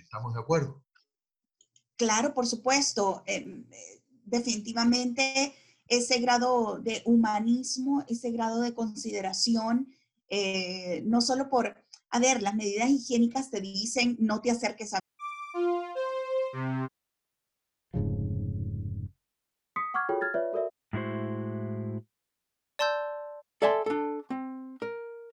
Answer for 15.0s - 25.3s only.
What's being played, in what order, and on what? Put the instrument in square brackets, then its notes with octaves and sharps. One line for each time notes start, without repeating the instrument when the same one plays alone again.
[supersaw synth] D6
F4
C5
C3
[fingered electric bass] F1 G#2 C#3 F3
[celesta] C6 D#6 B6 C#7
F#5 C#6 D6 F6 G#6
F4 F#4 G#4 A4 C#5 G5
F6 G#6 A6
F4 B4 C#5 D5 E5
F#4 A4 A#4 D5 E5
[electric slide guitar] A2 G#3 E4 F#4 C5
[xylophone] D5 A5 C6 E6 G6
[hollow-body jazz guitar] A4 D5 E5 G#5 A5 C6
D4 A4
C4
A#4